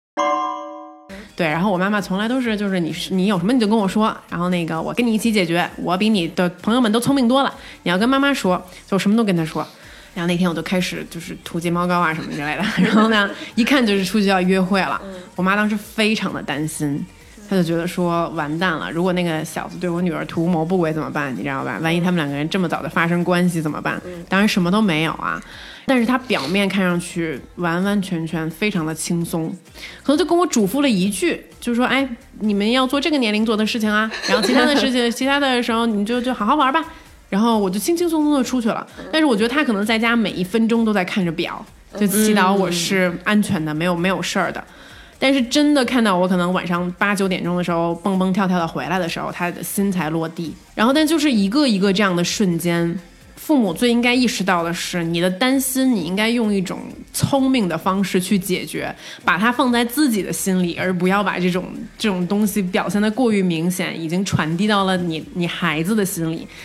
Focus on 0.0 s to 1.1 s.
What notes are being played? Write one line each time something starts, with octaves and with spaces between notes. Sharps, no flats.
D#4 D5 F#5 B5 C6 D6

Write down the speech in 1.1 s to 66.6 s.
对。然后我妈妈从来都是就是你你有什么你就跟我说，然后那个我跟你一起解决，我比你的朋友们都聪明多了。你要跟妈妈说，就什么都跟她说。然后那天我就开始就是涂睫毛膏啊什么之类的， 然后呢，一看就是出去要约会了。我妈当时非常的担心，她就觉得说完蛋了，如果那个小子对我女儿图谋不轨怎么办？你知道吧？万一他们两个人这么早的发生关系怎么办？当然什么都没有啊，但是他表面看上去完完全全非常的轻松，可能就跟我嘱咐了一句，就是说，哎，你们要做这个年龄做的事情啊，然后其他的事情，其他的时候你就就好好玩吧。然后我就轻轻松松的出去了，但是我觉得他可能在家每一分钟都在看着表，就祈祷我是安全的，没有没有事儿的。但是真的看到我可能晚上八九点钟的时候蹦蹦跳跳的回来的时候，他的心才落地。然后，但就是一个一个这样的瞬间，父母最应该意识到的是，你的担心你应该用一种聪明的方式去解决，把它放在自己的心里，而不要把这种这种东西表现的过于明显，已经传递到了你你孩子的心里，